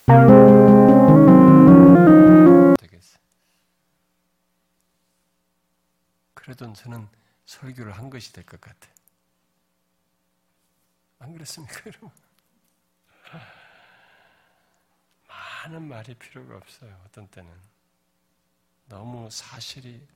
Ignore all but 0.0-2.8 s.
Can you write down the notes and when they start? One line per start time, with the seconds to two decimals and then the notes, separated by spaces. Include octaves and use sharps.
0.08 C3 A#3
0.28 G#3 C4
0.48 G#3
0.68 G#3
0.88 C#4
1.08 D#3
1.16 C#4
1.27 F#3 C4
1.48 D#3
1.68 F3 C#4
1.87 F3
1.95 F4
2.07 C#4 D#4
2.27 F3
2.46 C#4 F4